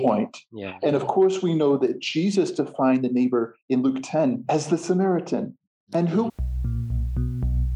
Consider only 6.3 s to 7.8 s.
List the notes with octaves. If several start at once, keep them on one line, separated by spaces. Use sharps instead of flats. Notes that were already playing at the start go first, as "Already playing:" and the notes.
B1
A#2
B1
B2
B1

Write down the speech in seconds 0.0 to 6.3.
point. Yeah. And of course, we know that Jesus defined the neighbor in Luke 10 as the Samaritan. And who mm-hmm.